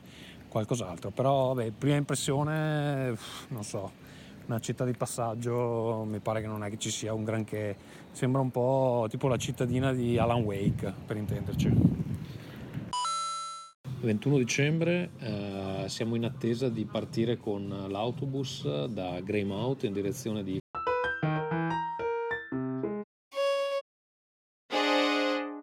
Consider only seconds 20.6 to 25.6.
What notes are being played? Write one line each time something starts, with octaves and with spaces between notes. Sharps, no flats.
E6
B4
G6
D#3
A#4
E3
A#5
A#4
A6
C3
G#3
C#5
D4 G#4 C5 D#5 F#5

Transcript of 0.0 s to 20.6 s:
qualcos'altro. Però, vabbè, prima impressione, non so, una città di passaggio, mi pare che non è che ci sia un granché. Sembra un po' tipo la cittadina di Alan Wake, per intenderci. 21 dicembre eh, siamo in attesa di partire con l'autobus da Greymouth in direzione di